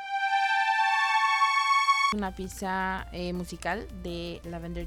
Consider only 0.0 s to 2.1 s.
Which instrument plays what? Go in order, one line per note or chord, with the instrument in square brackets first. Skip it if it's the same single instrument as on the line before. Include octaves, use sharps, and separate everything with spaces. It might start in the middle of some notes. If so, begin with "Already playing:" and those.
Already playing: [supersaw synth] G5
A5
C#6
C#6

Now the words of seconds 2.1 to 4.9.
una pieza eh, musical de Lavender